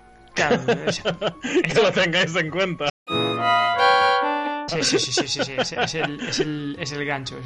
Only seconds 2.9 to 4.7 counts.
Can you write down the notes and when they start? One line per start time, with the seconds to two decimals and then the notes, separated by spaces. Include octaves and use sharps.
3.09 A#2 C#3 E3 D#6
3.40 D#5 F5 B5
3.76 B4 C#5 G5 F6
4.21 D4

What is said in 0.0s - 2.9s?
Claro, es- que lo tengáis en cuenta.